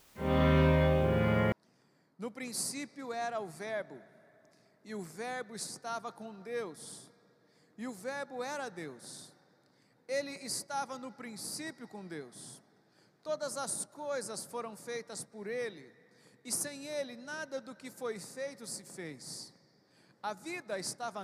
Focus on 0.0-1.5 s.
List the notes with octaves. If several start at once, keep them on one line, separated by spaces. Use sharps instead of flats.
D#2 D#3 G3 C4 D#4
A2 F3 G#3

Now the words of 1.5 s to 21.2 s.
No princípio era o Verbo, e o Verbo estava com Deus e o Verbo era Deus. Ele estava no princípio com Deus. Todas as coisas foram feitas por Ele, e sem Ele nada do que foi feito se fez. A vida estava